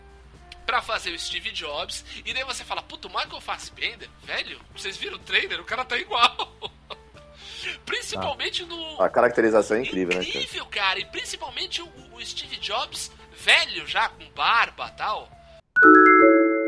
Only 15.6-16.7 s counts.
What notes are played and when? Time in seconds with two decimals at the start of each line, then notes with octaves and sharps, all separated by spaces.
15.76 F#6
15.82 D#4 F#4 A4 E6
15.95 G#6
16.06 C7
16.19 E4 A4 C#5